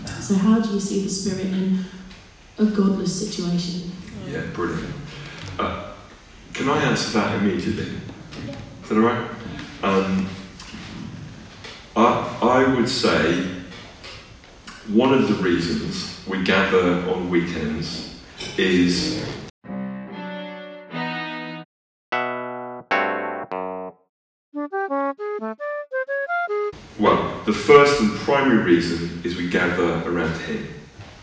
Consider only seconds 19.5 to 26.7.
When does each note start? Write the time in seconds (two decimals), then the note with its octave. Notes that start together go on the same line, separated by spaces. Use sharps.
19.63 C2
20.12 F#3 D4
20.89 E3 B3 D#4
22.12 B2 E5 F#5
22.91 G2 A3 C4 F#4 C#5
23.52 F#2
24.54 D4
24.72 G4
24.89 C#4
25.18 G#4
25.40 A3
25.59 D5
25.92 C5
26.08 C#5
26.28 F5
26.49 G#4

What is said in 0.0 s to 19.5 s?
So how do you see the spirit in a godless situation? Yeah, brilliant. Uh, can I answer that immediately? Is that all right? Um, I, I would say one of the reasons we gather on weekends is,